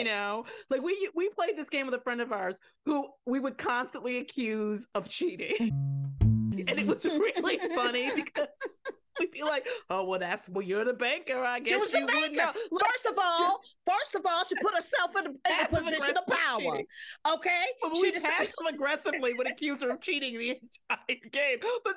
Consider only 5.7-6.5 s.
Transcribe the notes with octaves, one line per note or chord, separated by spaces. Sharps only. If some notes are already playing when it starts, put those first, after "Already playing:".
Already playing: C#3
A2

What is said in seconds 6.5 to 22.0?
and it was really funny because we'd be like, "Oh, well, that's well, you're the banker, I She guess was the you would know." First of all, first of all, she put herself in, the position of power. cheating. Okay, but she just passive aggressively would accuse her of cheating the entire game, but